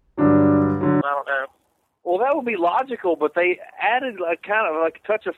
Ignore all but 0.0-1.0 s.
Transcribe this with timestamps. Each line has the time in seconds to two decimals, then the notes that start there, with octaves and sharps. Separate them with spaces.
0.17 G2 D3 F#3 D4
0.81 D3 F#3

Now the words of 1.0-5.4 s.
I don't know. Well, that would be logical, but they added like kind of like a touch of